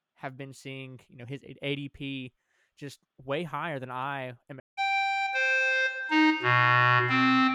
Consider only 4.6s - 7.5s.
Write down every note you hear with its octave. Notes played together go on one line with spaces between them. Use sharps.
G5
C5
D#4
B2
C4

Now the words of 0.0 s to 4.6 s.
have been seeing you know his ADP just way higher than I am